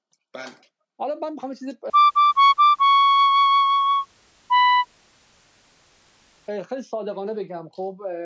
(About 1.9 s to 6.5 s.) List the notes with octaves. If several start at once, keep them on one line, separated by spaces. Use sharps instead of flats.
D6
D6
C#6
D6
C#6
B5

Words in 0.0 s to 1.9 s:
بله. حالا من می‌خوام چیزی